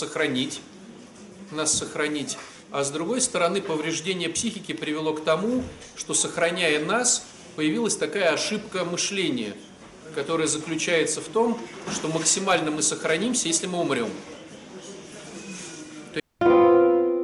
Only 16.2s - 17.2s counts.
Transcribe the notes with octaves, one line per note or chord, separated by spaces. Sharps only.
B3 C4 F4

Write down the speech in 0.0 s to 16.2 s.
сохранить, нас сохранить, а с другой стороны повреждение психики привело к тому, что сохраняя нас, появилась такая ошибка мышления, которая заключается в том, что максимально мы сохранимся, если мы умрем. То